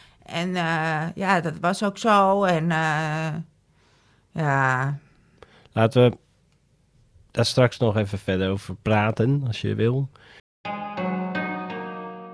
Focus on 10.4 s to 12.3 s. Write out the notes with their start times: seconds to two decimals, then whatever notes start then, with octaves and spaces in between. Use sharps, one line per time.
10.65 G#3
10.97 F#3
11.35 D#4
11.70 A#3